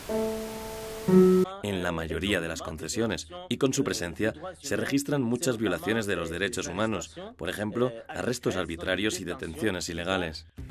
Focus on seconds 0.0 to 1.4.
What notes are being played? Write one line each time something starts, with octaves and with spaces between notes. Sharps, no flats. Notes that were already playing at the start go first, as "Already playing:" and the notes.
A3
F#3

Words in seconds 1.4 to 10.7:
en la mayoría de las concesiones, y con su presencia se registran muchas violaciones de los derechos humanos, por ejemplo, arrestos arbitrarios y detenciones ilegales.